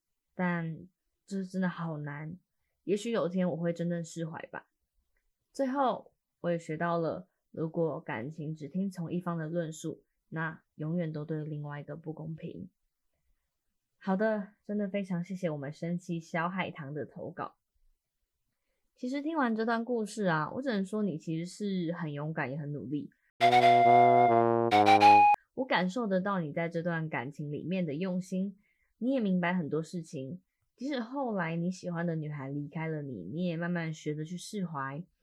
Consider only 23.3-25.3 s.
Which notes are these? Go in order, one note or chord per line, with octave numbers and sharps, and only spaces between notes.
B2 F5
F#5
F5
B2
A#2
G#2 F#5
G5
G#5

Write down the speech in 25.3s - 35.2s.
我感受得到你在这段感情里面的用心，你也明白很多事情。即使后来你喜欢的女孩离开了你，你也慢慢学着去释怀，